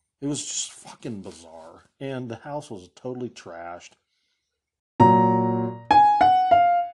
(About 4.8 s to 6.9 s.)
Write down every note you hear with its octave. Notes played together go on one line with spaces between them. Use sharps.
A#2 F#3 A#5
G#5
F#5
F5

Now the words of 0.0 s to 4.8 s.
It was just fucking bizarre. And the house was totally trashed.